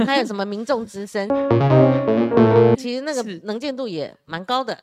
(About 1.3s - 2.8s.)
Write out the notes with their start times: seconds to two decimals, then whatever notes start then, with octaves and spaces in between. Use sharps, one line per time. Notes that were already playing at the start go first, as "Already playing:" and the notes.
Already playing: C#4
1.50 A#2
1.60 C#3
1.70 C3 D#4
1.80 C#4
2.08 A2
2.17 A#2
2.31 A#3
2.37 A#2 A3
2.45 A2
2.51 A#2 A#3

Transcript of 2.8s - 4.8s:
其实那个能见度也蛮高的。